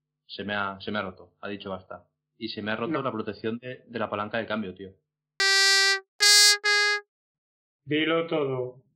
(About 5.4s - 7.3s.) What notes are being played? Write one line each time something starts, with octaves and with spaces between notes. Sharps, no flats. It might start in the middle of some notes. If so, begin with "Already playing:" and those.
Already playing: G4
G#4
G#4